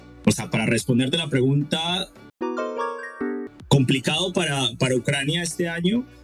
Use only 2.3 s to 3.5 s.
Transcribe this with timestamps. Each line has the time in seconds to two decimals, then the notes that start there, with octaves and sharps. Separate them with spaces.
2.41 B3 E4 F#4 B4 A#5 D6
2.57 A4 C5 D#5 C6 D6 F6
2.77 A#4 C#5 A#5 C#6 D6 G#6
2.99 G6 A#6
3.20 B3 D4 G4 A4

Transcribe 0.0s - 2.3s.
o sea, para responderte la pregunta,